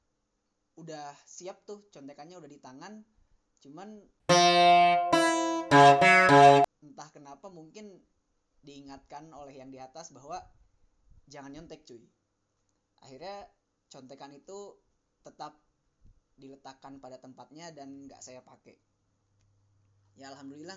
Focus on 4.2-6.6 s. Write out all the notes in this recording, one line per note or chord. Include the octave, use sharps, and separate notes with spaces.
F3
E4
C#3
F#3
C#3